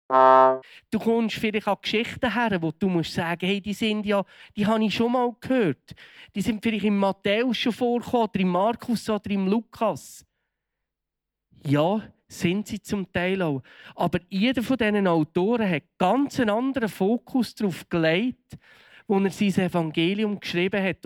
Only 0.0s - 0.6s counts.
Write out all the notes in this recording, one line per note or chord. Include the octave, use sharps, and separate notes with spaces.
C3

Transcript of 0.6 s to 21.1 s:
Du kommst vielleicht an Geschichten her, wo du musst sagen, hey, die sind ja, die habe ich schon mal gehört. Die sind vielleicht im Matthäus schon vorgekommen, oder im Markus oder im Lukas. Ja, sind sie zum Teil auch. Aber jeder von diesen Autoren hat ganz einen anderen Fokus darauf gelegt, wo er sein Evangelium geschrieben hat.